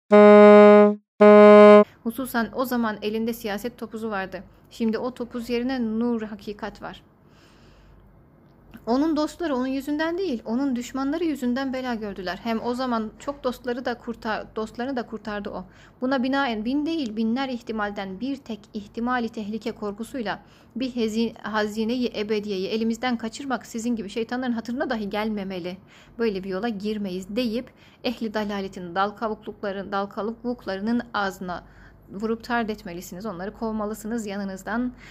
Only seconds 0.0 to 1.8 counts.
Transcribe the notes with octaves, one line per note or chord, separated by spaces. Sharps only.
G#3
G#3